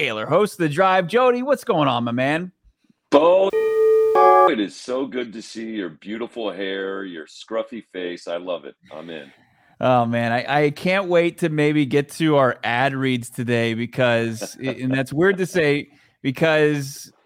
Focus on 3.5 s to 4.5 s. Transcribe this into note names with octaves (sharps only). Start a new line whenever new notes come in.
A4
F#4 C#5 F#5 G#5 C#6 D6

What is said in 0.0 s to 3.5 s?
Oehler, host of The Drive. Jody, what's going on, my man? Bo,